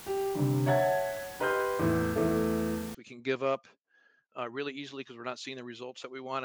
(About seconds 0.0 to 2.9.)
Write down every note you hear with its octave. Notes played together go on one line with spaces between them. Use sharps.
G4
G1 C3
C#5 E5 F#5 A5 G#6
G4 B4 D#5 C6 F6 G6
E2 A2
E2 A3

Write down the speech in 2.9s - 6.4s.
We can give up uh, really easily because we're not seeing the results that we want.